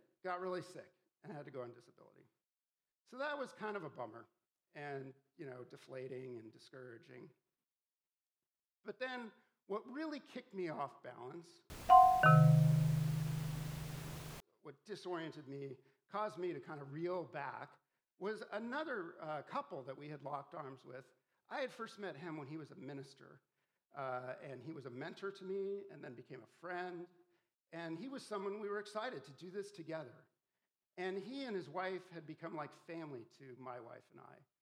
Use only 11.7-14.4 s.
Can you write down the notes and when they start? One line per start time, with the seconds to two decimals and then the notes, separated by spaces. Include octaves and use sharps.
11.89 F5 F#5 C6
12.23 C3 D#3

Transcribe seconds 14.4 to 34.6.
what disoriented me, caused me to kind of reel back, was another uh, couple that we had locked arms with. I had first met him when he was a minister, uh, and he was a mentor to me and then became a friend. And he was someone we were excited to do this together. And he and his wife had become like family to my wife and I.